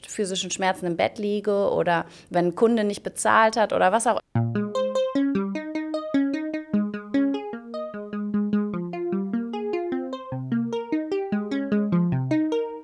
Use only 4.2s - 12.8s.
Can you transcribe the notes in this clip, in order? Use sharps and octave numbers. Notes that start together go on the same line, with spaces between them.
A#2
G#3
C5
C5
C#4
G3
D#4
D#4
D#5
C#4
D#4
D#4
G#3
G#3
C#4
G#4
A#3
D#5
G#3
G#3
G#3
G#3
F3
F4
G3
A#3
G#4
F4
C4
C5
C3
A#3
A#4
D#4
G4
G#3
C#4
G#3
F3
C3
D#4
A#4